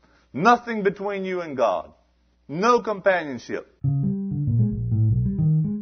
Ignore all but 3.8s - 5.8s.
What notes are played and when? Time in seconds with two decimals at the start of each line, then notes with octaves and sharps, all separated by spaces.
3.84 C#3
4.03 G3
4.31 D3
4.47 A#2
4.59 G#3
4.71 A#1
4.92 A2
5.09 B1
5.26 G3
5.39 D#3
5.64 G#3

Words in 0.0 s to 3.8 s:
Nothing between you and God. No companionship.